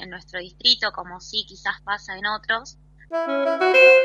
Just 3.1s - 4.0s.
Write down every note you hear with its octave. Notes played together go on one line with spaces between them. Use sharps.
E4
C#4
E4
F#4
C5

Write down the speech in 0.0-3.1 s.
en nuestro distrito, como sí quizás pasa en otros.